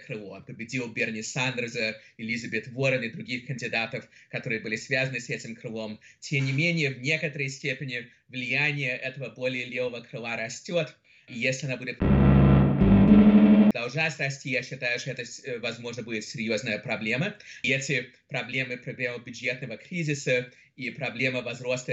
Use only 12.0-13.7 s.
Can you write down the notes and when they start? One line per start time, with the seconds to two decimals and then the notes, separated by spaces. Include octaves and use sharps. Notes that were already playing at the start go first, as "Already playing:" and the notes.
12.02 C#2 G2
12.81 G#1 G3
13.08 G#3 A3 C#4 D4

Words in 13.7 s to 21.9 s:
продолжать расти, я считаю, что это, э, возможно, будет серьезная проблема. И эти проблемы, проблема бюджетного кризиса и проблема возроста